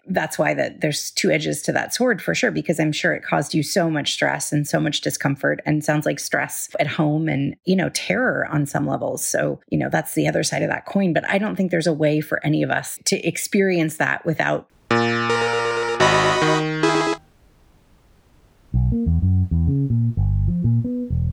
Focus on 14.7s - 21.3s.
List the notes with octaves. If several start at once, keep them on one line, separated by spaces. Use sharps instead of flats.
A#2
A#4
G#1 F#4 D#5 B5
D#3
E4 G#4
B1
A#3
E2
F#2
E2
C#3
A#2
G1
F3
A#2
B3
E1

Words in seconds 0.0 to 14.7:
That's why that there's two edges to that sword for sure, because I'm sure it caused you so much stress and so much discomfort and sounds like stress at home and, you know, terror on some levels. So, you know, that's the other side of that coin. But I don't think there's a way for any of us to experience that without